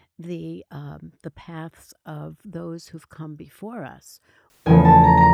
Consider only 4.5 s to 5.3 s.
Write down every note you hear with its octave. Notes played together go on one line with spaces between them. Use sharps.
E2 C#3 F3 A3 G#5
A5
A#5
A#5